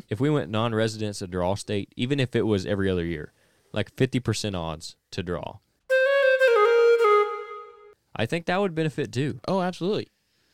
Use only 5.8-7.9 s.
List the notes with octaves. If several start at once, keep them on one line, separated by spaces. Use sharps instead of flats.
C5
C#5
C5
C5
A#4
G#4
A#4
A#4
G#4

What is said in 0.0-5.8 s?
if, if we went non-residents a draw state, even if it was every other year, like fifty percent odds to draw,